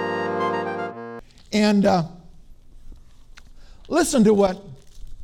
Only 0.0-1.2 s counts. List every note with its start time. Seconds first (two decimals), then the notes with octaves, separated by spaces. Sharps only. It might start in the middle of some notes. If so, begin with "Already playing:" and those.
Already playing: G2 F3 A#3 A#5
0.40 C6
0.53 A#5
0.66 G5
0.78 F5
0.90 A#2
0.95 A#3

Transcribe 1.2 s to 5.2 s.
And uh, listen to what